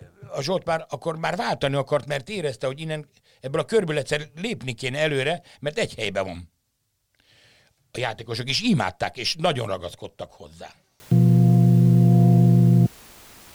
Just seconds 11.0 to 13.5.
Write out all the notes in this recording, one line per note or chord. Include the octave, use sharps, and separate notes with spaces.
B2 F3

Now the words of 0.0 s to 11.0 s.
a Zsolt már akkor már váltani akart, mert érezte, hogy innen ebből a körből egyszer lépni kéne előre, mert egy helyben van. A játékosok is imádták, és nagyon ragaszkodtak hozzá.